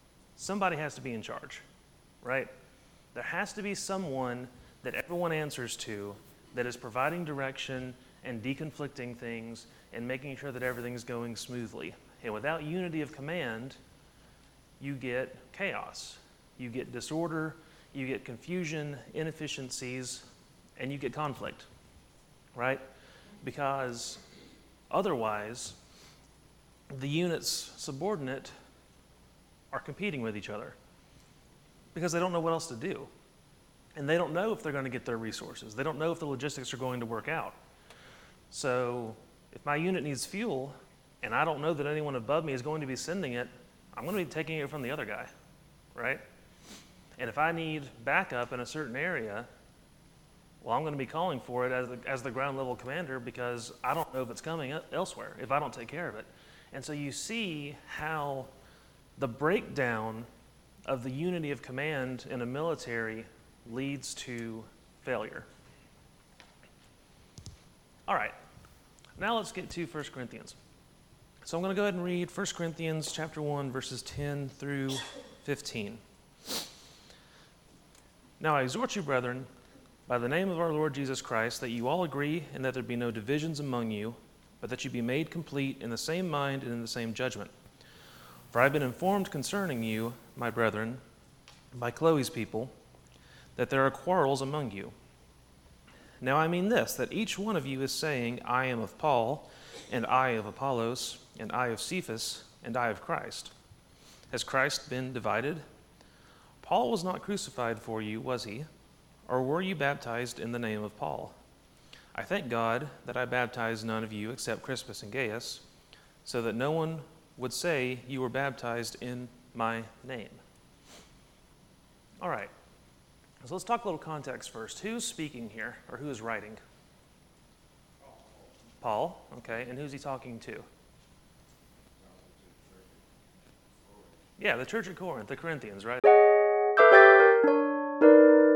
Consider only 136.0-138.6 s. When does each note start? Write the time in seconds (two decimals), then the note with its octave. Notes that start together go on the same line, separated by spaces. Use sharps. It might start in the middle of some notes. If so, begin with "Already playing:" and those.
136.04 G#4 C#5 D#5 F#5
136.77 A4 B4 E5 D6 E6 G6
136.92 G4 C#5 G5 G6 A6 B6
137.20 A#4
137.44 D4 C#5
138.01 D#4 A#4 B4 D5